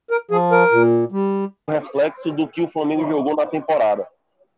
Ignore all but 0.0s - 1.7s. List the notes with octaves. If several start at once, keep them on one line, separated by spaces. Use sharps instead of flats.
A#4
F3 G#4
A#4
A#2
G3